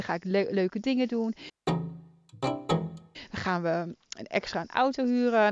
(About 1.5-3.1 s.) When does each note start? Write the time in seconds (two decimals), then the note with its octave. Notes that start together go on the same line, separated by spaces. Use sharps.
1.67 A1 F2 C#3 F#3 D#4 A#5
2.43 C3 C4 D4 E4
2.69 F2 D#3 E3 F#3 G#3 C#6